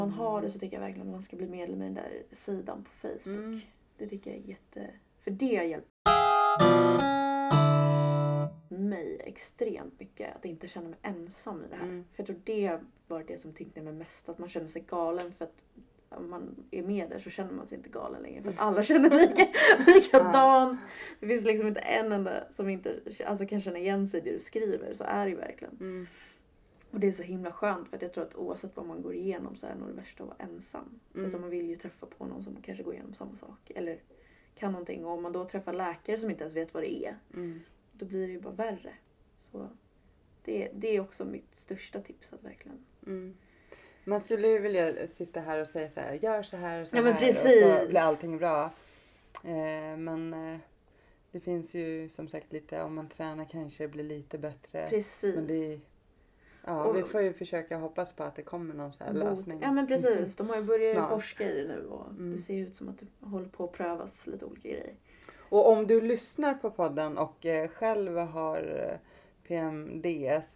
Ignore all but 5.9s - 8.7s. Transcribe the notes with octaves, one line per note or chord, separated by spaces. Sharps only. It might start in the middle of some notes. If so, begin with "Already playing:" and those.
G#4 E5 F5 G5
B2 F3 D5
C#4
D3 E4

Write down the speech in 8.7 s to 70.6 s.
mig extremt mycket att inte känna mig ensam i det här. Mm. För jag tror det var det som tyngde mig mest. Att man känner sig galen för att om man är med där så känner man sig inte galen längre. För att alla känner lika, likadant. Det finns liksom inte en enda som inte alltså, kan känna igen sig i det du skriver. Så är det ju verkligen. Mm. Och det är så himla skönt för att jag tror att oavsett vad man går igenom så är nog det värsta att vara ensam. Mm. Utan man vill ju träffa på någon som kanske går igenom samma sak. Eller kan någonting. Och om man då träffar läkare som inte ens vet vad det är. Mm. Då blir det ju bara värre. Så det, det är också mitt största tips att verkligen. Mm. Man skulle ju vilja sitta här och säga så här, gör så här och så Ja, men här precis. och så blir allting bra. Eh, men eh, det finns ju som sagt lite, om man tränar kanske det blir lite bättre. Precis. Men det, ja, Och- vi får ju försöka hoppas på att det kommer någon så här Bot- lösning. Ja men precis. De har ju börjat Snart. forska i det nu och Mm. det ser ut som att det håller på att prövas lite olika grejer. Och om du lyssnar på podden och eh, själv har eh, PMDS